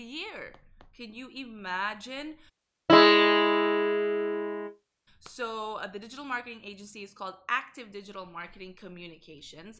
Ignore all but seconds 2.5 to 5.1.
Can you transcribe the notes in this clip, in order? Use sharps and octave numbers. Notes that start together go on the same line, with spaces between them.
G#3 E4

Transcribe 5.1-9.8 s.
So, uh, the digital marketing agency is called Active Digital Marketing Communications,